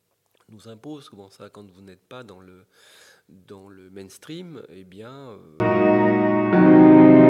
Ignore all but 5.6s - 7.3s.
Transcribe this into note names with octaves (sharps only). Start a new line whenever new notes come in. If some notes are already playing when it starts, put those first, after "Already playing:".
Already playing: A#2 F#3 G#3 D#4 F#4 A#4
C3 D#3 F3 F#3 C4 D#4